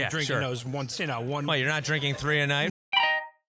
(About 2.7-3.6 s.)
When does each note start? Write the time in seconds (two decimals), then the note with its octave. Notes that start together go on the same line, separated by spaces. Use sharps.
2.93 G5
2.97 B5
3.00 A#5
3.03 D#5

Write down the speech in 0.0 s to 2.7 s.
Yeah, drinking sure. those once you know one Well, you're not drinking three a night,